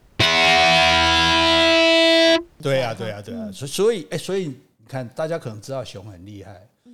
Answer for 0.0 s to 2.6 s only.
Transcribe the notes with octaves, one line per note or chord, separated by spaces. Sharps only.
E4 F#5